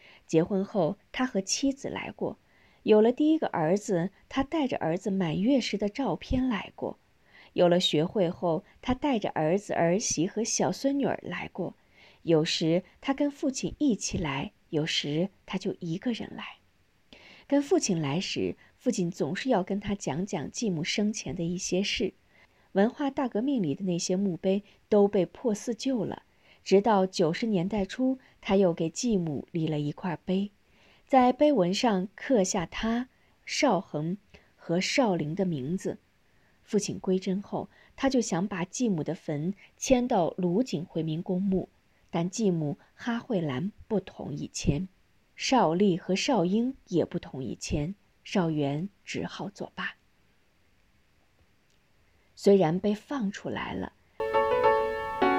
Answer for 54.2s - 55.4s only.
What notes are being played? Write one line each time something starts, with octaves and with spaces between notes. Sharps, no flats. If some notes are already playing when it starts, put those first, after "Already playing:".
Already playing: A4 C#5
A4 C#5
B4
A4 C#5
C#4 F#4